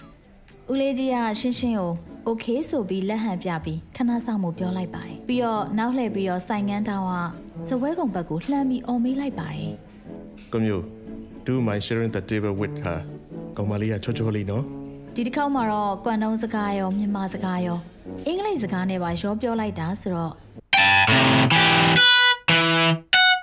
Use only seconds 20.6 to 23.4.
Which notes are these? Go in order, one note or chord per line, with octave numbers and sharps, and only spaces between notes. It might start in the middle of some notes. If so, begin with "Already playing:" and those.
G5 A5
A2 C3
E3 G4
B4
E3
F#5